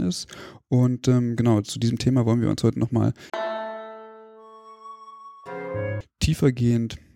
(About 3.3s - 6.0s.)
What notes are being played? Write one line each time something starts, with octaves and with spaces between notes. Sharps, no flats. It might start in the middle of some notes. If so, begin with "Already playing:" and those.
A3
C#6
C#3 F3 B3 C5
G#2 C#5